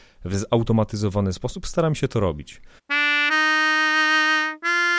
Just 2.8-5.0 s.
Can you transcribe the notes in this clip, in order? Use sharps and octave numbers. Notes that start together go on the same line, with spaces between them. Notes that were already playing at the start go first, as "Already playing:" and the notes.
D4
D#4
F4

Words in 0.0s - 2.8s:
w zautomatyzowany sposób, staram się to robić.